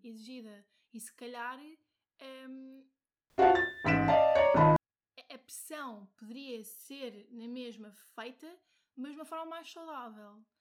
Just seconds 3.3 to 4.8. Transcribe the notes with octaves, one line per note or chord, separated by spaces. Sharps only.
F4 F#4 C5 F5 A5
A6
A1 G#2 B6 D7 E7
D5 D#5 F5 A5
C#5 D5 A#5
G#1 D#3 F3 D#5 A5 B5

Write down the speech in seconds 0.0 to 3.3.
exigida. E se calhar hum,